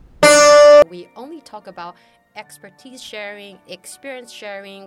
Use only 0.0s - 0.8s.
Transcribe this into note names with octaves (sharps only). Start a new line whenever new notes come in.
D4